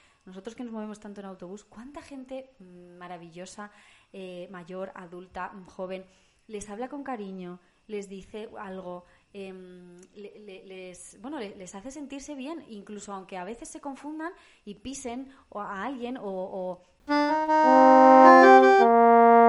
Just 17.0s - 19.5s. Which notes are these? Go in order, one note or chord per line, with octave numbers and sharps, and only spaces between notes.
D4
D#4
D#4
C4
F4
G4
G4
A#3